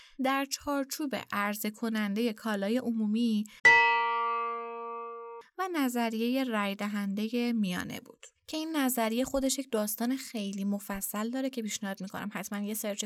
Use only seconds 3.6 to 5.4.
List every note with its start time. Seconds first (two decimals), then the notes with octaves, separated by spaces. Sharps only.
3.65 A#3 B6